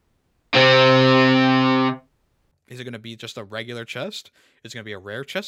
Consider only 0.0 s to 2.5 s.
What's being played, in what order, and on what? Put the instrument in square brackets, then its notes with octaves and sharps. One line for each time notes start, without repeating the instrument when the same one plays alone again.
[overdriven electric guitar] C3 C4